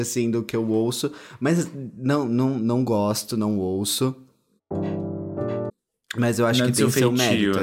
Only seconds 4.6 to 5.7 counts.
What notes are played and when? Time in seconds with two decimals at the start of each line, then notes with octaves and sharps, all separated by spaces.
4.71 G1 G2 E3 G3
5.37 A#2 G3 D4 A4